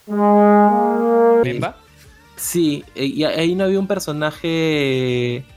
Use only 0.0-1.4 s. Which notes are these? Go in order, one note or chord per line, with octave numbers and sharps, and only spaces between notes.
G#3
A#3